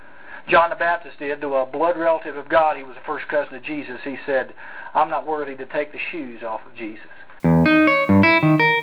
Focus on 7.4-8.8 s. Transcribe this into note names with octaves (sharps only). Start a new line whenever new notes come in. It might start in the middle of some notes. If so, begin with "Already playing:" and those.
E2
D#4
C#5
G2
E4
D#3
A#4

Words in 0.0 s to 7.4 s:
John the Baptist did. To a blood relative of God, he was the first cousin of Jesus. He said, I'm not worthy to take the shoes off of Jesus.